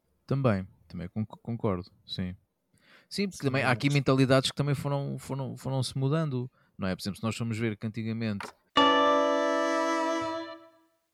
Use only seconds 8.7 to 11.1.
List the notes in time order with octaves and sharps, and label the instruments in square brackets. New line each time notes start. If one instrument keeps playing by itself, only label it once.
[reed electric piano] C#4 B4 A5 [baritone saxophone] E4 [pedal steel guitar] D5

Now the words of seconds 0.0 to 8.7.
Também, também concordo, sim. Sim, porque também há aqui mentalidades que também foram, foram, foram se mudando, não é? Por exemplo, se nós formos ver que antigamente